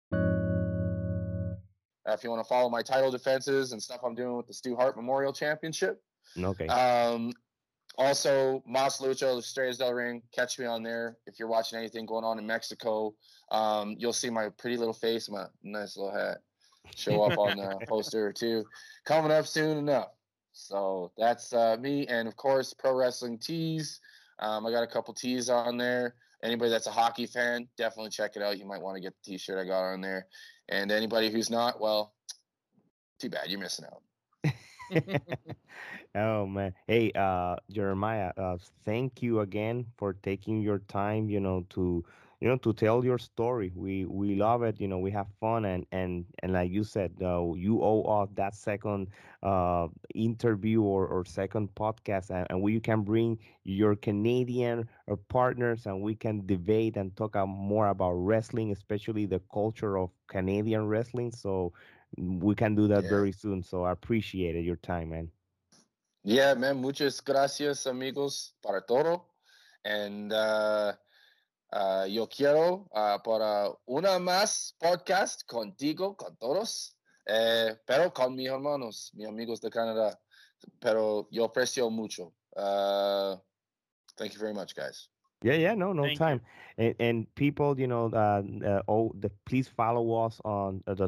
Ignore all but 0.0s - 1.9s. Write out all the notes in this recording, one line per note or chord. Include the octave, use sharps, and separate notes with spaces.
F2 G#2 F3 C#5 D#5 F#6